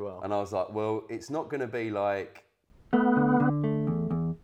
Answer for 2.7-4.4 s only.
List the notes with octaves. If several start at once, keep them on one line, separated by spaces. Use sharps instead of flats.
A3 B3
D3
D3
A3
E2
E2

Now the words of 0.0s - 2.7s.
Wow. And I was like, well, it's not going to be like